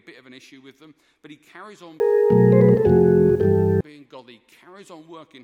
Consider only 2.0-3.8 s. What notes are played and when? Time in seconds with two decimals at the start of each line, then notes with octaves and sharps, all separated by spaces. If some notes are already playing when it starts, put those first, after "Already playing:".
Already playing: G#4 A#4
2.30 B2 F#3 A3
2.52 C5
2.61 B4
2.69 A#4
2.77 A4
2.85 F2 C3 F3 A3 F#4 G#4
3.40 G2 E3 G3 G4 A4